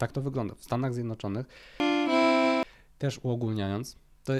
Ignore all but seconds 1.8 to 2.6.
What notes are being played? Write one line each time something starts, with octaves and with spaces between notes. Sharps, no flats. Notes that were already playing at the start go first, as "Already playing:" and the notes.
Already playing: D4 F4
C4 E4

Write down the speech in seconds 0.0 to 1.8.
tak to wygląda. W Stanach Zjednoczonych,